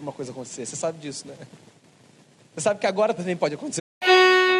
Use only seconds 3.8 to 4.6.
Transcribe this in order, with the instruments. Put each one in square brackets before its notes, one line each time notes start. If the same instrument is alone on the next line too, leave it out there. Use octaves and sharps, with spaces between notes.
[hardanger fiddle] F#4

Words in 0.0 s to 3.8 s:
uma coisa acontecer. Você sabe disso, né? Você sabe que agora também pode acontecer